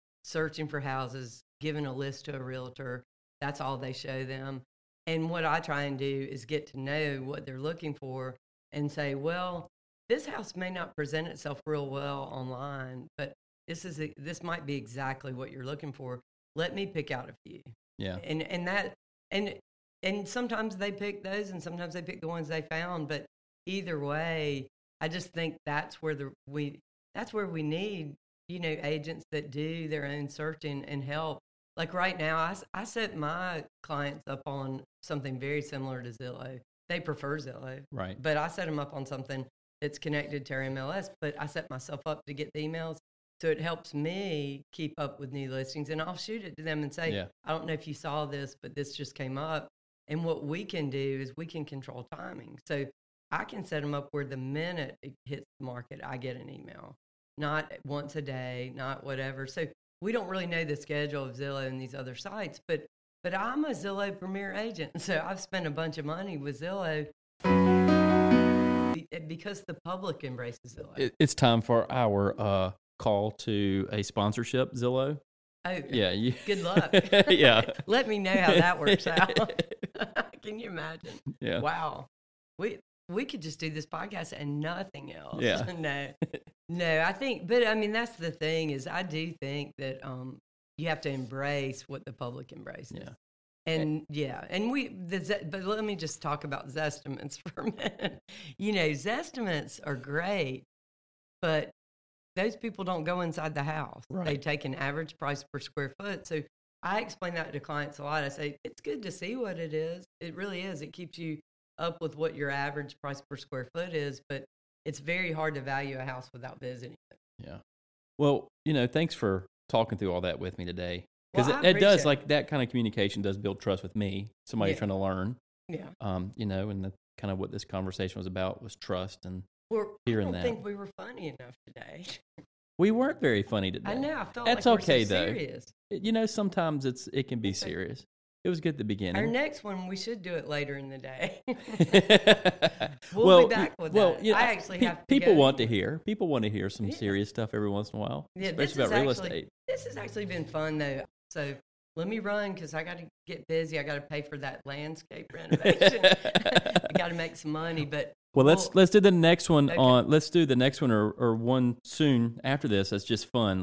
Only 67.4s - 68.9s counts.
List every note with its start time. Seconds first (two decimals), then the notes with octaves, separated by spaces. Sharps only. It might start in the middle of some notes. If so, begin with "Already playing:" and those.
67.44 F#2 F#3 B4
67.66 F#4
67.88 D#4
68.09 F#4
68.31 B3